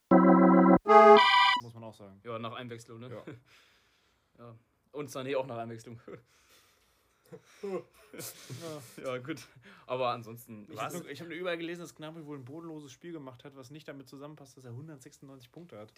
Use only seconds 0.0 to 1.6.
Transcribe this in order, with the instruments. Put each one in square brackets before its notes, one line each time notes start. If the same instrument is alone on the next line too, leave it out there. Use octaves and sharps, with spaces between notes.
[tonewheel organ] F#3 C4 E4
[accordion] A3 G#4
[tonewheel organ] G5 C6 D6 [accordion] B5